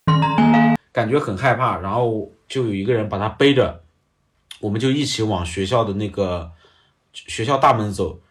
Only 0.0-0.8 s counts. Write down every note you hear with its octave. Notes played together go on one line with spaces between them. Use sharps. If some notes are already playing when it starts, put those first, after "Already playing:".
D#3 C6
A#5
A#3 G#5
F5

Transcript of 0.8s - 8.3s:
感觉很害怕，然后就有一个人把他背着，我们就一起往学校的那个学校大门走。